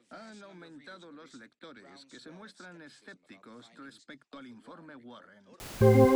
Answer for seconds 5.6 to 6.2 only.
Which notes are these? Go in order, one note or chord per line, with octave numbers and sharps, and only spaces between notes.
A2 G4 C5
C4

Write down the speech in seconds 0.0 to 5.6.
Han aumentado los lectores que se muestran escépticos respecto al informe Warren.